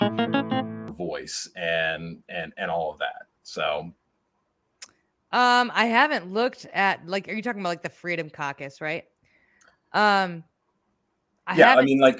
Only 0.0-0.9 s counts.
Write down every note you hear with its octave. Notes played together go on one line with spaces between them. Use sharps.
A2 G#3
A#3
E3 A3
C#4
A2 C4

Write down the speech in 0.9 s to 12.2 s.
voice and and and all of that. So Um, I haven't looked at like, are you talking about like the Freedom Caucus, right? Um, I yeah, I mean, like